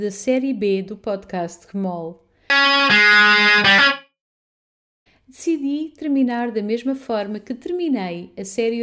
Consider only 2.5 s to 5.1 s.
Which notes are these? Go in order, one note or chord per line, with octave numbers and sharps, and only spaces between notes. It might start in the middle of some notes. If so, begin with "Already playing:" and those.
Already playing: C#4
G#3
G3
C#4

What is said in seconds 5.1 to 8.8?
decidi terminar da mesma forma que terminei a série